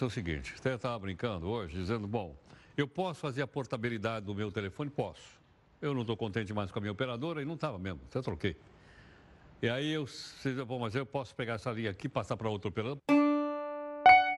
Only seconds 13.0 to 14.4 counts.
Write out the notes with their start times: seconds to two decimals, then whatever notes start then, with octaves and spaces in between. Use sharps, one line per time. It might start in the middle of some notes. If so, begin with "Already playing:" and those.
13.09 D4
14.06 F#5 C#7